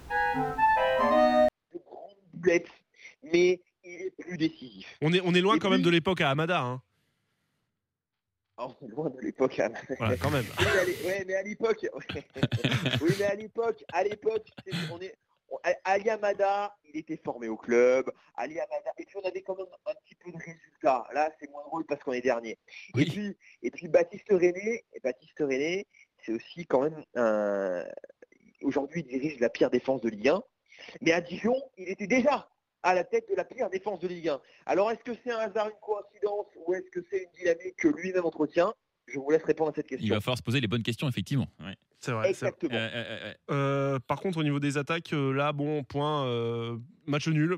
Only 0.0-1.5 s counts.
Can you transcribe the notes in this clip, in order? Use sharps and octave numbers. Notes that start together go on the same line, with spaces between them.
B4 G#5 A#5
D3 C4
A5
C5 D#5 E5 G5 G#5 B5
A#3 B3 G#4 D5 A5 C6
B3 D#4 D#5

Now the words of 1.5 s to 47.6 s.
de grande boulette, mais il est plus décisif. On est, on est loin Et quand même de l'époque à Amada. Hein. Est loin de l'époque. hein. Voilà, quand même. Oui, mais à ouais, l'époque, oui, mais à l'époque, à l'époque, on est, Ali Amada, il était formé au club. Ali Amada, et puis on avait quand même un petit peu de résultats. Là, c'est moins drôle parce qu'on est dernier. Oui. Et puis, et puis Baptiste René, et Baptiste René, c'est aussi quand même un. Aujourd'hui, il dirige la pire défense de Ligue 1. Mais à Dijon, il était déjà à la tête de la pire défense de Ligue 1. Alors est-ce que c'est un hasard, une coïncidence ou est-ce que c'est une dynamique que lui-même entretient? Je vous laisse répondre à cette question. Il va falloir se poser les bonnes questions, effectivement. Ouais. C'est vrai. Exactement. Euh, euh, euh, par contre, au niveau des attaques, là, bon, point, euh, match nul,